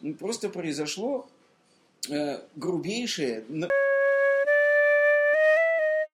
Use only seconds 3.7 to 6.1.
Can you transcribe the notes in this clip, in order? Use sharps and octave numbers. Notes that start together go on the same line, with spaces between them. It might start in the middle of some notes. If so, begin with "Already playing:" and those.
Already playing: C#5
D5
D#5
E5
D#5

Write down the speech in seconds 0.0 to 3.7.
просто произошло э, грубейшее,